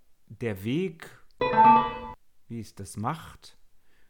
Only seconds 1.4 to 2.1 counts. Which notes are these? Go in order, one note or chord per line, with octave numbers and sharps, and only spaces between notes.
B4
A3
A#3
B4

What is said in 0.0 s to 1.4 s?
der Weg,